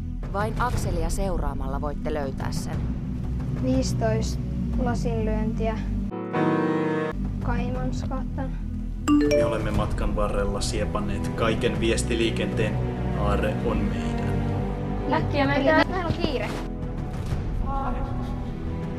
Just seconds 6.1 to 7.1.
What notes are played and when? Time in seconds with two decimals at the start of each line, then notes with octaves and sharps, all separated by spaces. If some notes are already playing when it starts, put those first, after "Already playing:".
Already playing: A2 F#3 B3
6.33 A2 D#3 F#3 B3